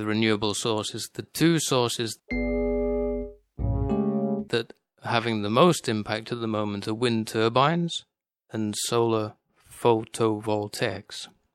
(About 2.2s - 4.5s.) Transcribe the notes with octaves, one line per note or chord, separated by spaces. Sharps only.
G1 B3 G#4 D5 C7
A#1 F#2 A2 C#3
G#3 A3 G4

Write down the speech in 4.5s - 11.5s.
that are having the most impact at the moment are wind turbines and solar photovoltaics.